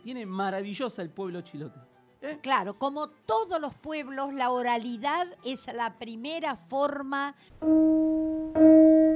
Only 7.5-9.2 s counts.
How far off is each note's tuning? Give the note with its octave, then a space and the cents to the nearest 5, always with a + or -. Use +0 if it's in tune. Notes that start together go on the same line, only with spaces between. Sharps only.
D#4 +25
D#4 +30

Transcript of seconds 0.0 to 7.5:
tiene maravillosa el pueblo chilote. ¿Eh? Claro, como todos los pueblos, la oralidad es la primera forma